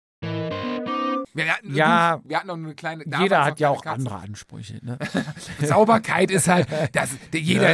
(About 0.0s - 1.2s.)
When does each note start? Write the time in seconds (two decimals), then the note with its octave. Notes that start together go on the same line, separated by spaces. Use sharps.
0.23 A2 E3 A#4 D#5
0.51 G2 D4 C5
0.63 B3
0.87 C#4 D#4 C5 D6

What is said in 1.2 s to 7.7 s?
Wir hatten, Ja. wir hatten auch nur eine kleine. Jeder hat ja noch auch Katze. andere Ansprüche. Ne? Sauberkeit ist halt, das, der- jeder Ne?